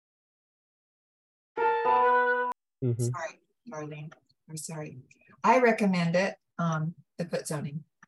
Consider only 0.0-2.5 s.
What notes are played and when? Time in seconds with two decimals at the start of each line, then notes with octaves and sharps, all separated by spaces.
1.57 A#4 A5
1.85 B3
2.02 B4